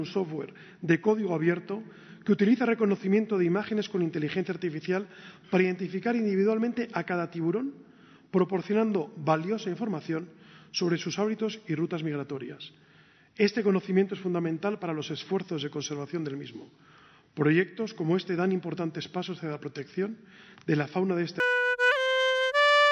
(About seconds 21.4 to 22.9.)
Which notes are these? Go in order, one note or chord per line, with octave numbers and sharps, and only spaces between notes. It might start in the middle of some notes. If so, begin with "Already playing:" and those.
Already playing: B4
B4
D5
C5
D5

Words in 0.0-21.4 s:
un software de código abierto que utiliza reconocimiento de imágenes con inteligencia artificial para identificar individualmente a cada tiburón, proporcionando valiosa información sobre sus hábitos y rutas migratorias. Este conocimiento es fundamental para los esfuerzos de conservación del mismo. Proyectos como este dan importantes pasos hacia la protección de la fauna de este